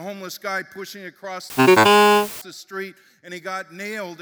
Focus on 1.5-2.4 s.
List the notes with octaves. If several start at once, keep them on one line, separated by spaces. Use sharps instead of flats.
C3
F#3
A2
G#3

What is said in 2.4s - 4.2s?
the street, and he got nailed